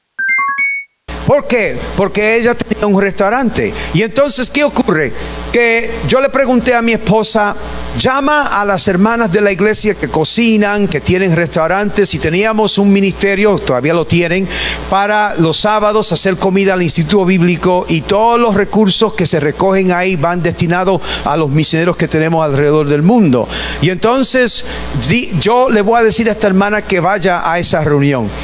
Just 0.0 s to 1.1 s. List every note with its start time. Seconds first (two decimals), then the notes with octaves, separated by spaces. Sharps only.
0.19 G6
0.29 C7
0.38 C#6
0.48 G#6
0.58 C#7